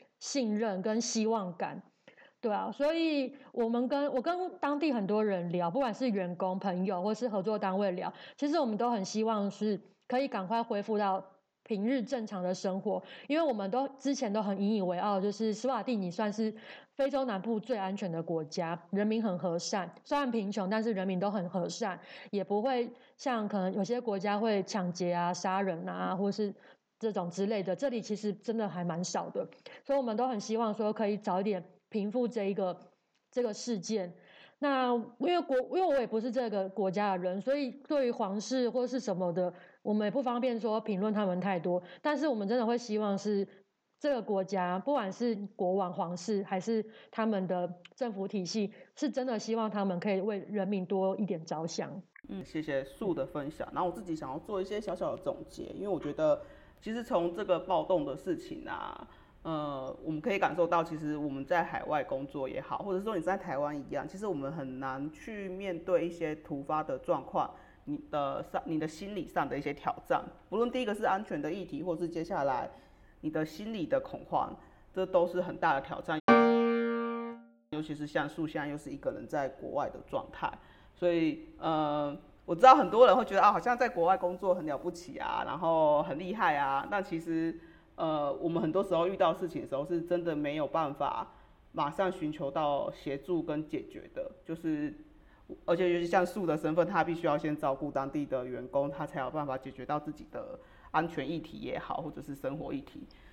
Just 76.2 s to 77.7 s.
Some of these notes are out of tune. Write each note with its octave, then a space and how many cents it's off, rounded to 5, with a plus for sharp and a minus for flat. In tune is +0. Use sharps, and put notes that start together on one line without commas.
A#3 +0 D5 +0 G5 -30